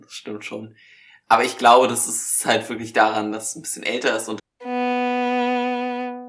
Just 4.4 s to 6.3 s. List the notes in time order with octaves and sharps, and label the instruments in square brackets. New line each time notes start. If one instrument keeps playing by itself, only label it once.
[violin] B3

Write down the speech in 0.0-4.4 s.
Das stimmt schon. Aber ich glaube, das ist halt wirklich daran, dass es ein bisschen älter ist und